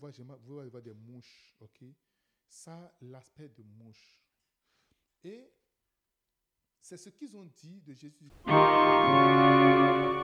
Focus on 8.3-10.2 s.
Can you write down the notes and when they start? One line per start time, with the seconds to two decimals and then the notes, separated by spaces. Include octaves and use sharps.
8.47 D#3 D#4 F4 G4 C6 C#6
9.06 C#3 F#4 D5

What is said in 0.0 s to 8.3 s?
voir, vous allez voir des mouches, ok? Ça, l'aspect de mouche. Et c'est ce qu'ils ont dit de Jésus.